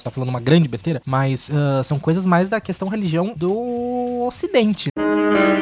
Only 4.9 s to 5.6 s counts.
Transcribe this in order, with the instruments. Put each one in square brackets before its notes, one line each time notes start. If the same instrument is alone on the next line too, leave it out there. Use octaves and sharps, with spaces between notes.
[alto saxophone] G#3 [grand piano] D#4
[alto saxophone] G#3
G#3
[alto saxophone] G3 [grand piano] E4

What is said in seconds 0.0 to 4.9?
estar falando uma grande besteira, mas ah, são coisas mais da questão religião do ocidente,